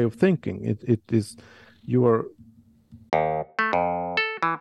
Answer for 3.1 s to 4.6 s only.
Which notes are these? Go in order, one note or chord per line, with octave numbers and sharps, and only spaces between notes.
D#2
A3
F2
A4
E3